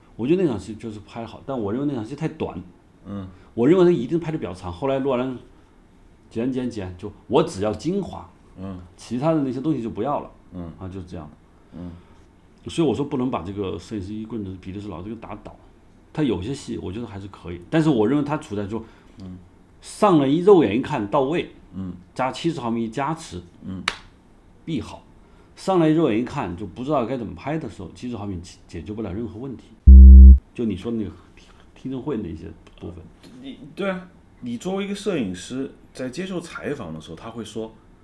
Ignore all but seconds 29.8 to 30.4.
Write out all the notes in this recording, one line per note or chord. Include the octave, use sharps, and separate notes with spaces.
C2